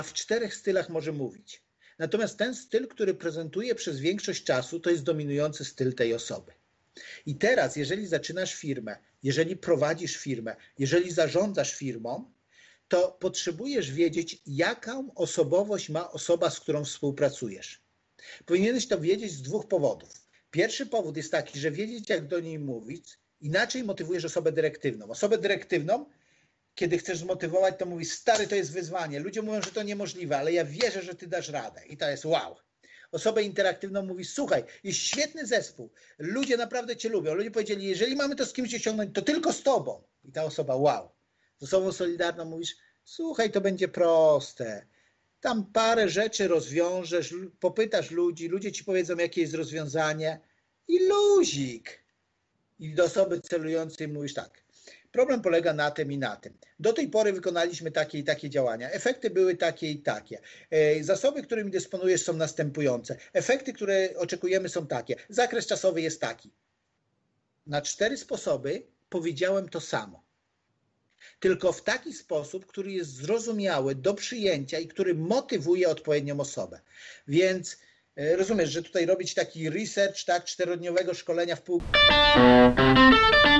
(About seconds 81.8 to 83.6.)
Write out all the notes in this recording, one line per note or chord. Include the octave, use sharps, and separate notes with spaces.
D5
D4
B2
C3
C4
A4
D5
D4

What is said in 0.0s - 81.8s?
w czterech stylach może mówić. Natomiast ten styl, który prezentuje przez większość czasu, to jest dominujący styl tej osoby. I teraz, jeżeli zaczynasz firmę, jeżeli prowadzisz firmę, jeżeli zarządzasz firmą, to potrzebujesz wiedzieć, jaką osobowość ma osoba, z którą współpracujesz. Powinieneś to wiedzieć z dwóch powodów. Pierwszy powód jest taki, że wiedzieć, jak do niej mówić, inaczej motywujesz osobę dyrektywną. Osobę dyrektywną, kiedy chcesz zmotywować, to mówisz, stary, to jest wyzwanie. Ludzie mówią, że to niemożliwe, ale ja wierzę, że ty dasz radę. I to jest wow osobę interaktywną mówi, słuchaj, jest świetny zespół, ludzie naprawdę cię lubią. Ludzie powiedzieli, jeżeli mamy to z kimś osiągnąć, to tylko z tobą. I ta osoba, wow. Z osobą solidarną mówisz, słuchaj, to będzie proste. Tam parę rzeczy rozwiążesz, popytasz ludzi, ludzie ci powiedzą, jakie jest rozwiązanie i luzik. I do osoby celującej mówisz tak, Problem polega na tym i na tym. Do tej pory wykonaliśmy takie i takie działania. Efekty były takie i takie. E, zasoby, którymi dysponujesz, są następujące. Efekty, które oczekujemy, są takie. Zakres czasowy jest taki. Na cztery sposoby powiedziałem to samo. Tylko w taki sposób, który jest zrozumiały do przyjęcia i który motywuje odpowiednią osobę. Więc rozumiesz, że tutaj robić taki research, tak, czterodniowego szkolenia w pół